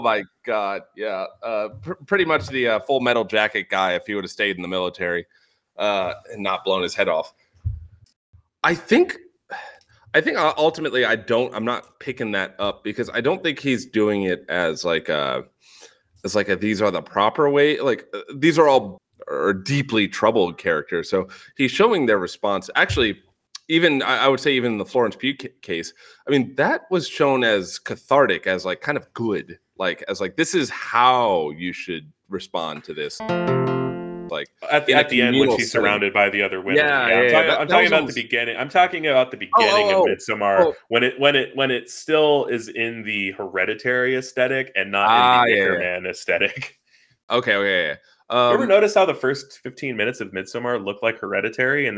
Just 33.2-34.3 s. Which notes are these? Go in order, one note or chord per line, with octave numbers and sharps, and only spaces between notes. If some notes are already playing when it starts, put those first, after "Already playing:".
Already playing: A3
F3
C3
F3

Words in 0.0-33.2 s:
my god, yeah, uh, pr- pretty much the uh, Full Metal Jacket guy if he would have stayed in the military uh, and not blown his head off. I think, I think uh, ultimately I don't. I'm not picking that up because I don't think he's doing it as like a, as like a these are the proper way. Like uh, these are all are deeply troubled characters, so he's showing their response. Actually, even I, would say even in the Florence Pugh case, I mean, that was shown as cathartic, as like kind of good, like as like this is how you should respond to this.